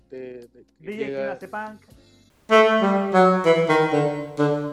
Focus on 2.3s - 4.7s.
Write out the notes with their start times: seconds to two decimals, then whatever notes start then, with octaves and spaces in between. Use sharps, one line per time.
2.51 A3
2.82 G3
3.14 F#3
3.45 E3
3.69 D#3
3.92 D3
4.39 D3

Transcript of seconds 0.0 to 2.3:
De, DJ que hace punk.